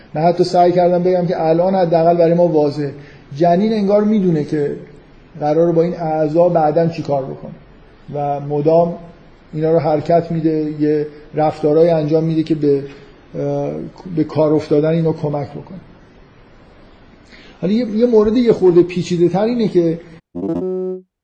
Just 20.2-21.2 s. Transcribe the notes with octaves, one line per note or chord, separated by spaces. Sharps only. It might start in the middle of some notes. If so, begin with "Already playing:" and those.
F2
G2
E3
F2
F#3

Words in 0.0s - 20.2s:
من حتی سعی کردم بگم که الان حداقل برای ما واضحه. جنین انگار می‌دونه که قرار با این اعضا بعدا چی کار بکنه. و مدام اینا رو حرکت میده یه رفتارهای انجام میده که به به کار افتادن اینو کمک بکنه. حالا یه مورد یه خورده پیچیده تر اینه که